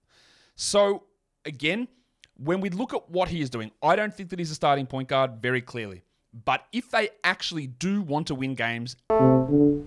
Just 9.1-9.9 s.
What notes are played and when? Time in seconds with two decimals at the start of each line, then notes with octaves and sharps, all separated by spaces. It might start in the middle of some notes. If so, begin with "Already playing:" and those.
Already playing: A3
9.19 C3
9.49 D3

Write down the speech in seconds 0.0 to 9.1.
So, again, when we look at what he is doing, I don't think that he's a starting point guard very clearly. But if they actually do want to win games,